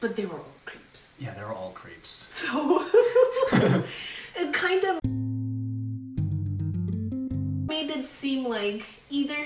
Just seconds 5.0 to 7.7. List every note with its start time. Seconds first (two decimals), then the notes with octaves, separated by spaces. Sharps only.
5.04 A2 C4
6.17 G2 D3 D#3
6.32 D#3
6.46 D3
6.59 D#3
6.74 F3
6.88 G3
6.93 A3
7.12 C4
7.31 G2 D3 C4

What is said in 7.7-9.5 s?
made it seem like either